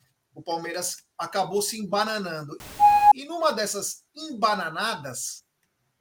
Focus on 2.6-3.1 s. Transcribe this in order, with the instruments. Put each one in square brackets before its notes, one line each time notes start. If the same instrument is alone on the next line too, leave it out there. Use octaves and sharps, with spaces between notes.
[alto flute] G#5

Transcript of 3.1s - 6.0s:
E numa dessas embananadas,